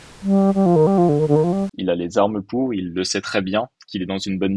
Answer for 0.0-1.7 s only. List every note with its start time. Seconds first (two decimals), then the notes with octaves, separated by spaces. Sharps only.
0.22 G3
0.54 G3
0.66 F3
0.76 D#3
0.87 G3
0.98 F3
1.09 D3
1.19 D#3
1.28 D3
1.36 D#3
1.44 F3
1.53 G3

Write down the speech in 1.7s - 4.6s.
Il a les armes pour, il le sait très bien qu'il est dans une bonne